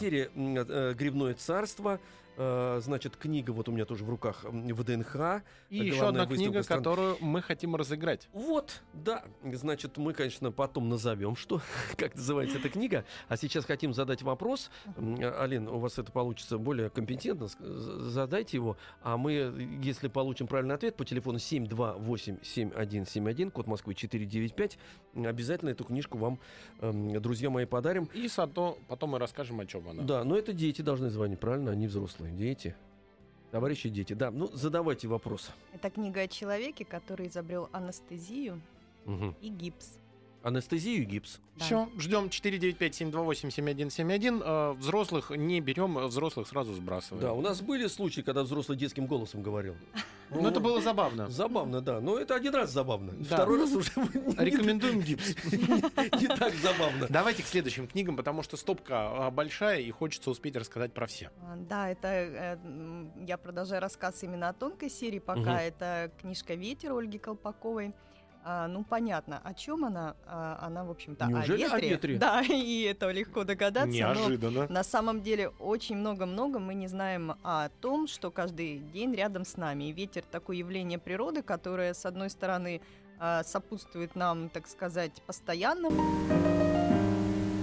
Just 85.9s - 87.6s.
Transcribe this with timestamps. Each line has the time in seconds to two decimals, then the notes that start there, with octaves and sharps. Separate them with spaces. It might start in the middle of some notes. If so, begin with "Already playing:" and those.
Already playing: F2 D#3 G3
85.99 A#5
86.30 G2 D#5
86.34 F3
86.45 D#5
86.60 D#5
86.75 F5
86.90 G#2 G3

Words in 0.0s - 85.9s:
серия э, «Грибное царство». Э, Значит, книга вот у меня тоже в руках ВДНХ. И еще одна книга, стран- которую мы хотим разыграть. Вот, да. Значит, мы, конечно, потом назовем, что, как называется эта книга. А сейчас хотим задать вопрос. Алин, у вас это получится более компетентно. Задайте его. А мы, если получим правильный ответ по телефону 728-7171, код Москвы 495, обязательно эту книжку вам, эм, друзья мои, подарим. И зато потом мы расскажем, о чем она. Да, но это дети должны звонить, правильно? Они взрослые. Дети. Товарищи дети. Да, ну задавайте вопрос. Это книга о человеке, который изобрел анестезию Мгм. и гипс. Анестезию и гипс. Да. Все, ждем 495-728-7171. Э, Взрослых не берем, э, взрослых сразу сбрасываем. Да, у нас были случаи, когда взрослый детским голосом говорил. Ну, это было забавно. Забавно, да. Но это один раз забавно. Да. Второй раз уже не- Рекомендуем гипс. не так забавно. Давайте к следующим книгам, потому что стопка а, большая и хочется успеть рассказать про все. А, Да, это э, я продолжаю рассказ именно о тонкой серии. Пока это книжка Ветер Ольги Колпаковой. А, ну, понятно, о чем она? А, она, в общем-то, о о ветре. ветре? Да, и это легко догадаться. но Неожиданно. на самом деле очень много-много мы не знаем о том, что каждый день рядом с нами. И ветер такое явление природы, которое, с одной стороны, сопутствует нам, так сказать, постоянно.